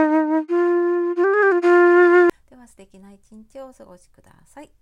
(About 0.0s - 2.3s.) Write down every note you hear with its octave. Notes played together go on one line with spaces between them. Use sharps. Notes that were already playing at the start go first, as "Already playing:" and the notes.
Already playing: D#4
F4
F4
G4
G#4
G4
F4
F4